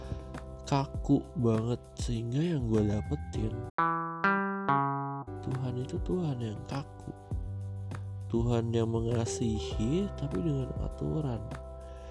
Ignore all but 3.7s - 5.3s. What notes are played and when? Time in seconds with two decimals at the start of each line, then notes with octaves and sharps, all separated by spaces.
3.78 E3
4.24 G3
4.69 C#3